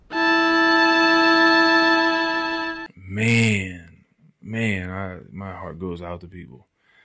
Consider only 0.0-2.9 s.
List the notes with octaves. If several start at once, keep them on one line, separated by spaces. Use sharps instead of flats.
E4 A5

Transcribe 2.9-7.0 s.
man man i my heart goes out to people